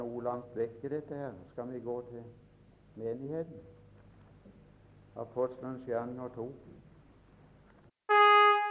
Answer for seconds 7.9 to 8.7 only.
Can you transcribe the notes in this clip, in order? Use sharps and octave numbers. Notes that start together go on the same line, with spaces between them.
G#4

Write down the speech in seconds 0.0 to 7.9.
noe langt vekke, dette her. Skal vi gå til menigheten? Apostelens gjerninger to.